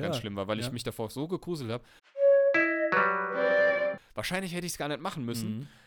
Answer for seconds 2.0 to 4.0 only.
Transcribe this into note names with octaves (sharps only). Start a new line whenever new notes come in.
C#5
E4 D#5
F#3 G3 B4
C4 D5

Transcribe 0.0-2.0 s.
ganz schlimm war, weil ich mich davor so gegruselt habe.